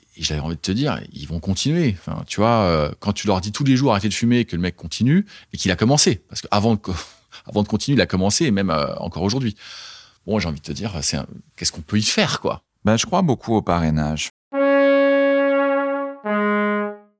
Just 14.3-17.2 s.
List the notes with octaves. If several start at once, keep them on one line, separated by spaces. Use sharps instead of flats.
C#4
G#3